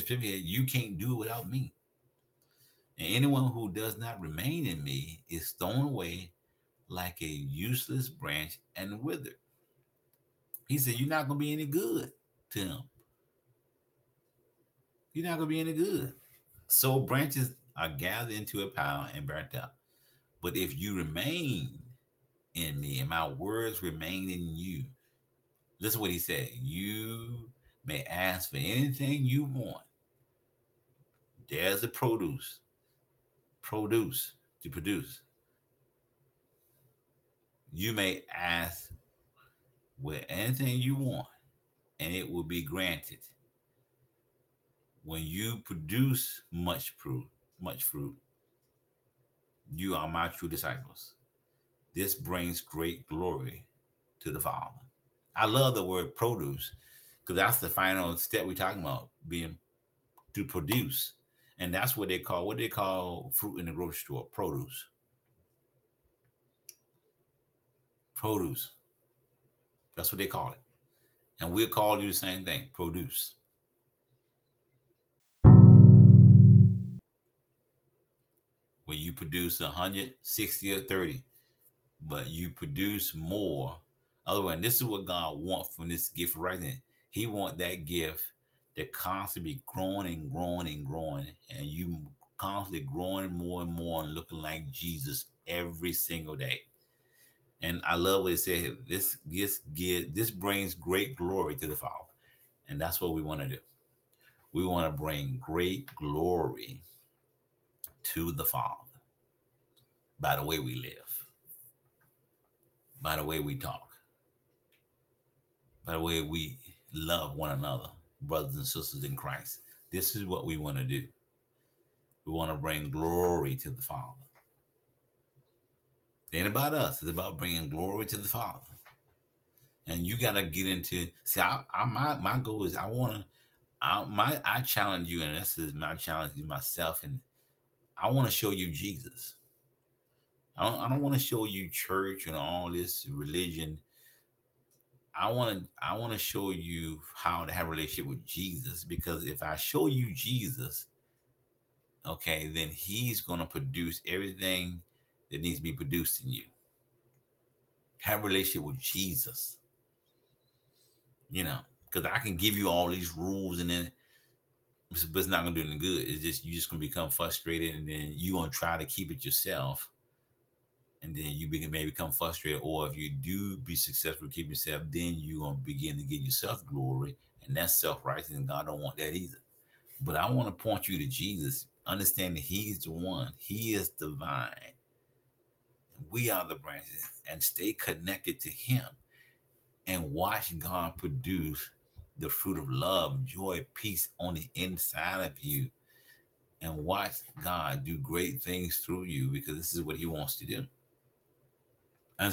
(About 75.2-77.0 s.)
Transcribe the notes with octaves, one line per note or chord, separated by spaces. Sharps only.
G#2 B2 D3 F#3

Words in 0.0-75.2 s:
it clear you can't do it without me. And anyone who does not remain in me is thrown away like a useless branch and withered. He said, You're not going to be any good to him. You're not going to be any good. So branches are gathered into a pile and burnt up. But if you remain in me and my words remain in you, listen what he said. You may ask for anything you want. There's the produce. Produce to produce. You may ask with anything you want, and it will be granted. When you produce much fruit, much fruit. You are my true disciples. This brings great glory to the Father. I love the word produce because that's the final step we're talking about being to produce. And that's what they call what they call fruit in the grocery store produce. Produce. That's what they call it. And we'll call you the same thing produce.